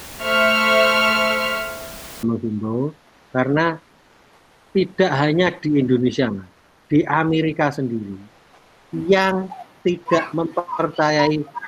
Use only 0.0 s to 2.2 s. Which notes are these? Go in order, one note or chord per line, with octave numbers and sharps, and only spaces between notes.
A3 C5 E5 C#6 F6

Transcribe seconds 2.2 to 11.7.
menghimbau karena tidak hanya di Indonesia, Mas. di Amerika sendiri yang tidak mempercayai